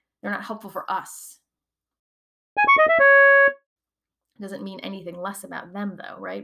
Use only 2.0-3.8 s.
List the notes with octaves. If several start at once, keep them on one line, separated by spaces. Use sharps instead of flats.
G#5
C#6
D#5
E5
C#5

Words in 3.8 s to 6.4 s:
It doesn't mean anything less about them, though, right?